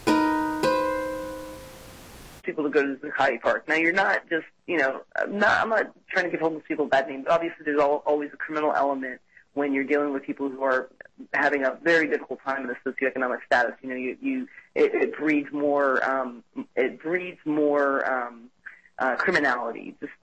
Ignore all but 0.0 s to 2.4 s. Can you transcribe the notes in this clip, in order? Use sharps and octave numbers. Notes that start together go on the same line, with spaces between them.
D#4 A#4 B4
B4 C5